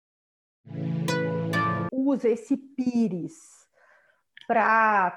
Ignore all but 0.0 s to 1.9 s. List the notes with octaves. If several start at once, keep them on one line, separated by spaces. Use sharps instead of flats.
A2 C#3 E3
B4
F2 F3 D5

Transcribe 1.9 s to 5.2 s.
usa esse pires para